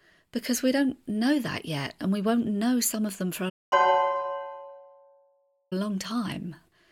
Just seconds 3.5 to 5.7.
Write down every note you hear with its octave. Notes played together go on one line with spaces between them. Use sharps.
C#5 F#5 A5 B5 C6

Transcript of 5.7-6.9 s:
long time.